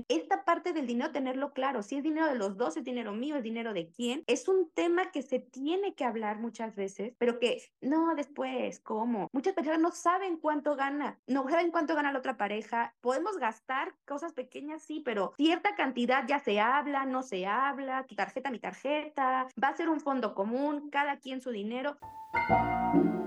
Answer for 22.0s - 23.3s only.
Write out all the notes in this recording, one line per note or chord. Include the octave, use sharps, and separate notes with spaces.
A5
A5 A#5 F6 F#6 B6 C7
A#1 F5 F#5 A#5 D#6
F3 F#3 A3 D#4 F4 F#4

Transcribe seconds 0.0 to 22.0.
Esta parte del dinero, tenerlo claro. Si es dinero de los dos, es dinero mío, es dinero de quién. Es un tema que se tiene que hablar muchas veces, pero que no después, ¿cómo? Muchas personas no saben cuánto gana, no saben cuánto gana la otra pareja. Podemos gastar cosas pequeñas, sí, pero cierta cantidad ya se habla, no se habla, tu tarjeta, mi tarjeta, va a ser un fondo común, cada quien su dinero.